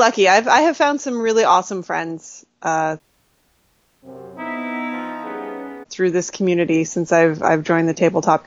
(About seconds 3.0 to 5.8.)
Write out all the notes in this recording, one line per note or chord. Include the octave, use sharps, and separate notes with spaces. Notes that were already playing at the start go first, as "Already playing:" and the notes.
F#2 C3
B3 D#4 E4
F3
G3 B3 C#4 G#4